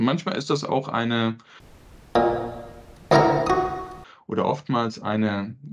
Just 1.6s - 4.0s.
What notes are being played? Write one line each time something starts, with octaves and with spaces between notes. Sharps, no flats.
A#2
D2 B3 E4 A#4 G5 A#5
F#4 D#6